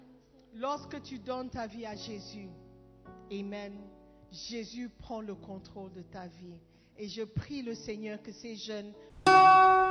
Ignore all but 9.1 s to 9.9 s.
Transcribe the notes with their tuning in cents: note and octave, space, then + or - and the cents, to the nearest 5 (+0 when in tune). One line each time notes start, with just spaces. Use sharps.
F#4 +30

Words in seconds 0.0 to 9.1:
lorsque tu donnes ta vie à Jésus, Amen. Jésus prend le contrôle de ta vie. Et je prie le Seigneur que ces jeunes